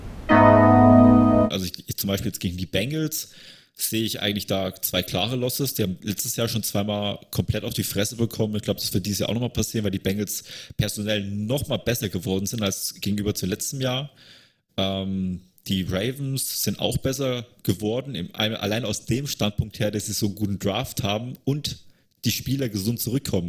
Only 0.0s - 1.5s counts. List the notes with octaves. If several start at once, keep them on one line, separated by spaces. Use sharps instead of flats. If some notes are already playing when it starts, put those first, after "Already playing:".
G#2 A3 B3 D#4 D#5